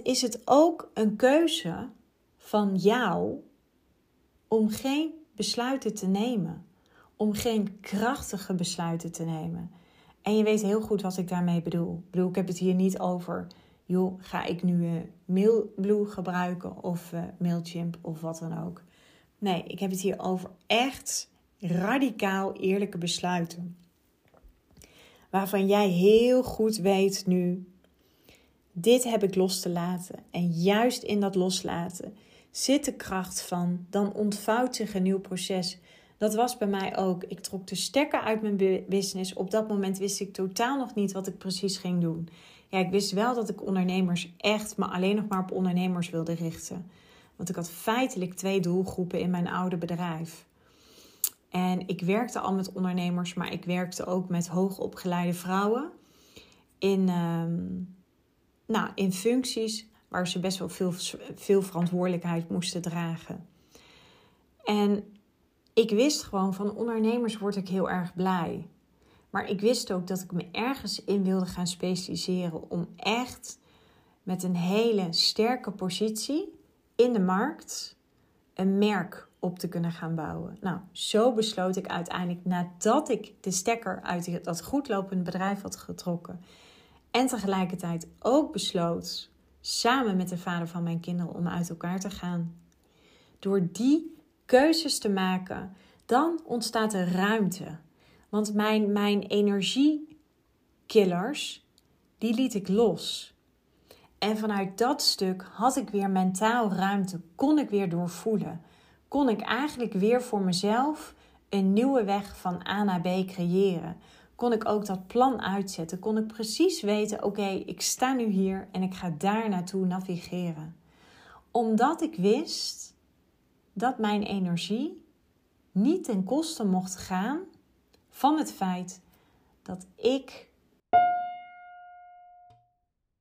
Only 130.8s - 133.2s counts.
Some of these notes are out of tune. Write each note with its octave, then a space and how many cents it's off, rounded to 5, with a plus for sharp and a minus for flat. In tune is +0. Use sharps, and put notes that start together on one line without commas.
F5 +35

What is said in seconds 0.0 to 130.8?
is het ook een keuze van jou om geen besluiten te nemen, om geen krachtige besluiten te nemen. En je weet heel goed wat ik daarmee bedoel. Ik bedoel, ik heb het hier niet over, joh, ga ik nu uh, Mailblue gebruiken of uh, Mailchimp of wat dan ook. Nee, ik heb het hier over echt radicaal eerlijke besluiten. Waarvan jij heel goed weet nu, dit heb ik los te laten. En juist in dat loslaten zit de kracht van, dan ontvouwt zich een nieuw proces. Dat was bij mij ook. Ik trok de stekker uit mijn business. Op dat moment wist ik totaal nog niet wat ik precies ging doen. Ja, ik wist wel dat ik ondernemers echt, maar alleen nog maar op ondernemers wilde richten. Want ik had feitelijk twee doelgroepen in mijn oude bedrijf. En ik werkte al met ondernemers, maar ik werkte ook met hoogopgeleide vrouwen in, ehm, nou, in functies waar ze best wel veel, veel verantwoordelijkheid moesten dragen. En ik wist gewoon van ondernemers word ik heel erg blij. Maar ik wist ook dat ik me ergens in wilde gaan specialiseren om echt met een hele sterke positie in de markt een merk op te kunnen gaan bouwen. Nou, zo besloot ik uiteindelijk nadat ik de stekker uit dat goedlopende bedrijf had getrokken en tegelijkertijd ook besloot samen met de vader van mijn kinderen om uit elkaar te gaan. Door die keuzes te maken, dan ontstaat er ruimte. Want mijn, mijn energiekillers, die liet ik los. En vanuit dat stuk had ik weer mentaal ruimte, kon ik weer doorvoelen. Kon ik eigenlijk weer voor mezelf een nieuwe weg van A naar B creëren. Kon ik ook dat plan uitzetten. Kon ik precies weten: oké, ik sta nu hier en ik ga daar naartoe navigeren. Omdat ik wist dat mijn energie niet ten koste mocht gaan van het feit dat ik